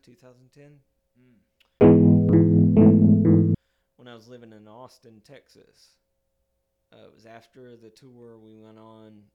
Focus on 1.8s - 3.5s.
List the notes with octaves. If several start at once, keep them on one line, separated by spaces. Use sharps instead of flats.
G#2 E3 G#3 B3
G#2 E3
G#2 E3 A3
G#2 E3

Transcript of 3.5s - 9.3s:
when I was living in Austin, Texas. Uh, it was after the tour we went on